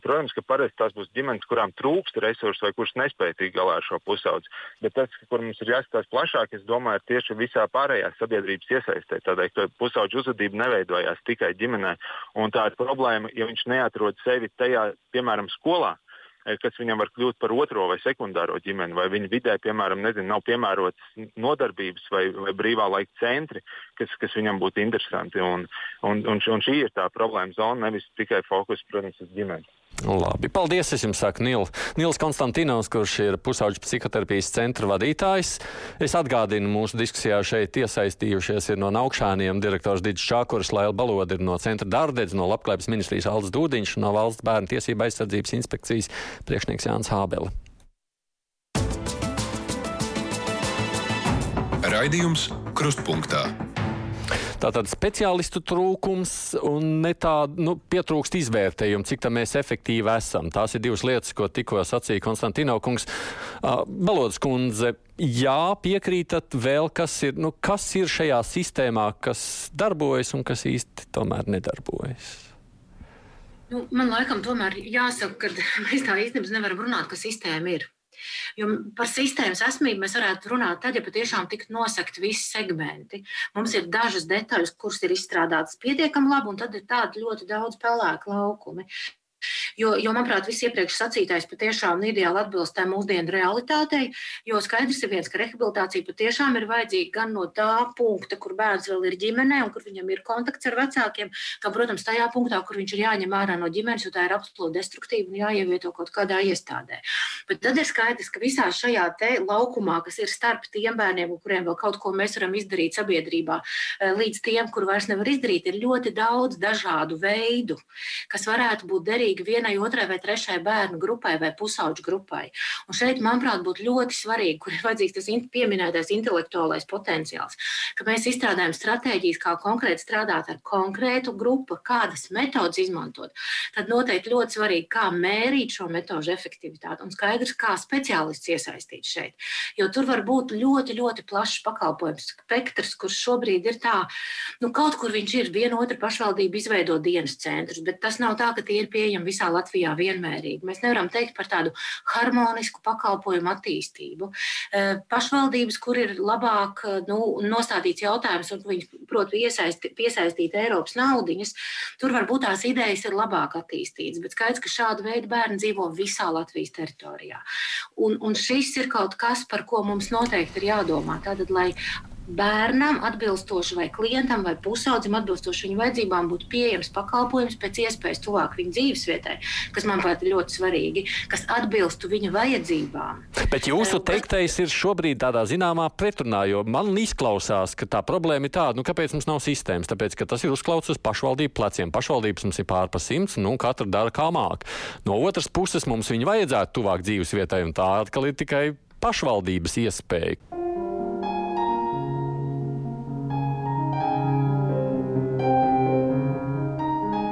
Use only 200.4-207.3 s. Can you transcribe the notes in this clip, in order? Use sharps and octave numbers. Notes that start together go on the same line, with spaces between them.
F4
G3
A#3
F4 G#5
F4
A#5
A#3
C#3
F4
C#3
A#3
A#3
C#3
C#3 G#5
C#3
A#5
D#4
G5
C#3 G#5
C#3
G3
C4
C3
C3
C4 G5
C3
C4
C#3
C#3
D#4
D#4 A#5
G#3
G#5